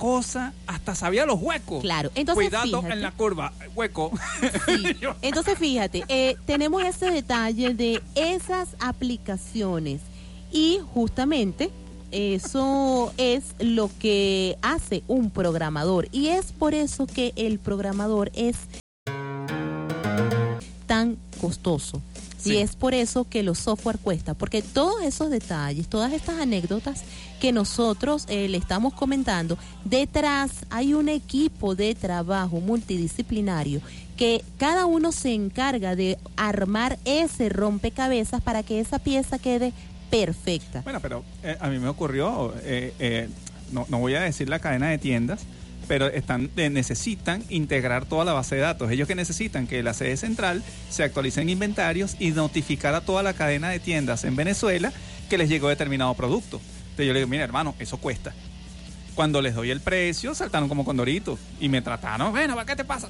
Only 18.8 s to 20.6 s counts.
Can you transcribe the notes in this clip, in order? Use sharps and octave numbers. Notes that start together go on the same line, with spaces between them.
C#3
D#2 D#3
E2 E3
G#2 G#3
A#2 A#3
A#2 A#3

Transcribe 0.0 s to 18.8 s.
cosa hasta sabía los huecos. Claro, entonces Cuidado fíjate. en la curva, hueco. Sí. Entonces, fíjate, eh, tenemos ese detalle de esas aplicaciones y justamente eso es lo que hace un programador y es por eso que el programador es